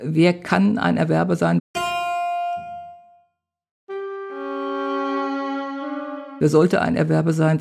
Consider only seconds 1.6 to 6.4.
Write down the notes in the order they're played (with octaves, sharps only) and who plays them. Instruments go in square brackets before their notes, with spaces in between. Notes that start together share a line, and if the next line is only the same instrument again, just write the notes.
[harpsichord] F4
[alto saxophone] G4
[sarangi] C#4
[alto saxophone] D4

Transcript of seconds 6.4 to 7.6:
Wer sollte ein Erwerber sein?